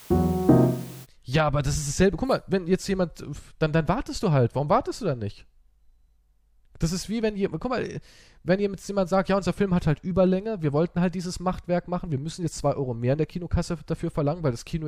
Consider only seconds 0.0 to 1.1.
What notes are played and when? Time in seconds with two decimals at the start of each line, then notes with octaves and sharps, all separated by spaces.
0.10 E2 F#3 F#4
0.49 C3 F3 A#3 D#4